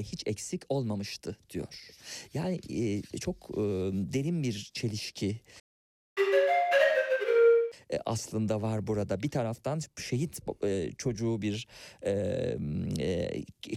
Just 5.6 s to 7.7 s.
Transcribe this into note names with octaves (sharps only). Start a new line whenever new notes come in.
G4
C#5
F5
C#5
D#5
C5
C5
G#4
A#4